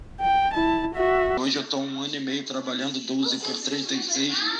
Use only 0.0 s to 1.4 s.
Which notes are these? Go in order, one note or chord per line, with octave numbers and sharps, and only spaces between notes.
G5
E4 A5
F#4 E5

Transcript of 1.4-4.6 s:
Hoje eu estou um ano e meio trabalhando 12 por 36